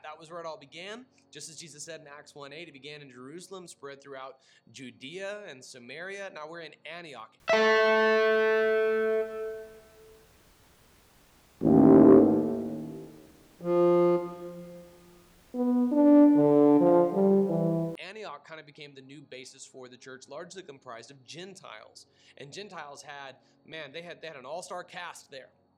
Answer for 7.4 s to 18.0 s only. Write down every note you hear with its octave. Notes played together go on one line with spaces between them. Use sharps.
A4 E5
A1 D#2
F3
B3
D4
D3
F3
G3
E3